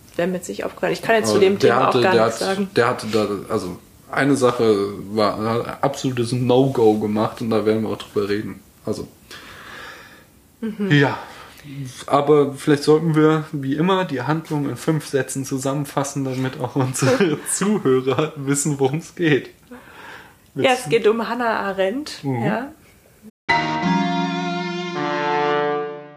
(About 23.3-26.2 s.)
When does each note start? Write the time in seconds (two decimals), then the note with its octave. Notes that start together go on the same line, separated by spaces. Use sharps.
23.49 D#2 D#3 F#4 F5 A#5 E6 B6
23.83 F3 G3 C#4 F4
24.95 D3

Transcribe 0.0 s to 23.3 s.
jetzt nicht aufgefallen. Ich kann jetzt zu dem Thema hatte, auch gar nichts hat, sagen. Der hatte da, also eine Sache war absolutes No-Go gemacht und da werden wir auch drüber reden. Also. Mhm. Ja. Aber vielleicht sollten wir, wie immer, die Handlung in fünf Sätzen zusammenfassen, damit auch unsere Zuhörer wissen, worum es geht. Ja, es geht um Hannah Arendt. Mhm. Ja.